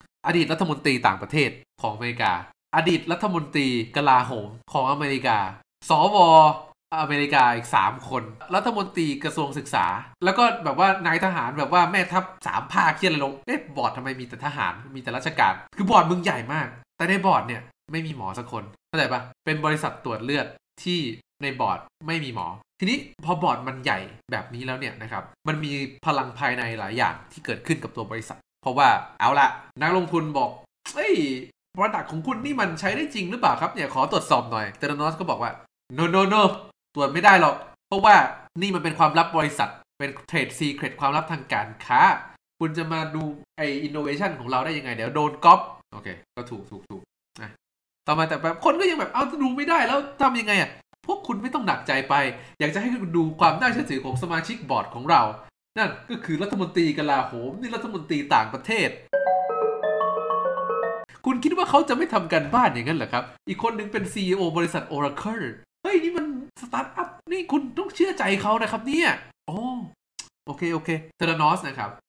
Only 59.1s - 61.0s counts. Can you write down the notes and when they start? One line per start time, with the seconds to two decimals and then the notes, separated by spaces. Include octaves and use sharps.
59.13 C#5
59.27 F#5
59.49 A#4
59.62 A4
59.83 D#5
60.01 C#6
60.17 A#4
60.30 C#6
60.45 C5
60.57 C#6
60.70 A#4
60.83 E5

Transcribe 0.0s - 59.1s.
อดีตรัฐมนตรีต่างประเทศของอเมริกาอดีตรัฐมนตรีกลาโหมของอเมริกาสว.อเมริกาอีกสามคนรัฐมนตรีกระทรวงศึกษาแล้วก็แบบว่านายทหารแบบว่าแม่ทัพสามภาคเขียนอะไรลงเอ๊ะบอร์ดทำไมมีแต่ทหารมีแต่ราชการ คือบอร์ดมึงใหญ่มาก แต่ในบอร์ดเนี่ยไม่มีหมอสักคนเข้าใจปะเป็นบริษัทตรวจเลือดที่ในบอร์ดไม่มีหมอทีนี้พอบอร์ดมันใหญ่แบบนี้แล้วเนี่ยนะครับ มันมีพลังภายในหลายอย่างที่เกิดขึ้นกับตัวบริษัท เพราะว่าเอาละนักลงทุนบอกเอ้ย บริษัทของคุณนี่มันใช้ได้จริงหรือเปล่าครับเนี่ยขอตรวจสอบหน่อย Theranos ก็บอกว่า no no no ตรวจไม่ได้หรอกเพราะว่า นี่มันเป็นความลับบริษัท เป็น trade secret ความลับทางการค้า คุณจะมาดูไออินโนเวชันของเราได้ยังไง เดี๋ยวโดนก๊อปโอเค ก็ถูกถูกถูกต่อมาแต่แบบคนก็ยังแบบ เอาดูไม่ได้แล้วทำยังไงอะพวกคุณไม่ต้องหนักใจไปอยากจะให้คุณดูความน่าเชื่อถือของสมาชิกบอร์ดของเรานั่นก็คือรัฐมนตรีกลาโหมนี่รัฐมนตรีต่างประเทศ